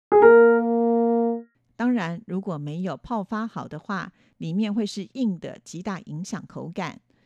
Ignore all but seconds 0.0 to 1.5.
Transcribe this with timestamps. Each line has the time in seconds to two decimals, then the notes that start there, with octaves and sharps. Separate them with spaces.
0.12 G#4
0.22 A#3 A#4